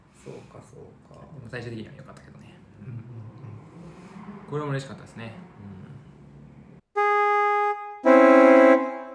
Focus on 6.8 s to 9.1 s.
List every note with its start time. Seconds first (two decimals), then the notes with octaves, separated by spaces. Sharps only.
6.97 G#4
8.05 C4 C#4 E4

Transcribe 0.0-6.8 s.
そう。そうかそうか。でも最終的には良かったけどね。うんうんこれも嬉しかったですね。